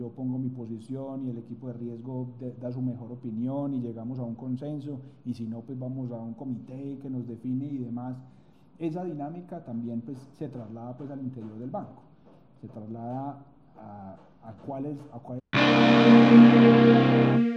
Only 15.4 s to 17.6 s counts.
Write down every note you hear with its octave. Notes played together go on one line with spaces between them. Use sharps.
C2 A#3 D4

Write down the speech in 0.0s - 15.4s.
yo pongo mi posición y el equipo de riesgo da su mejor opinión y llegamos a un consenso y si no pues vamos a un comité que nos define y demás. Esa dinámica también pues se traslada pues al interior del banco se traslada a, a cuál es a cuál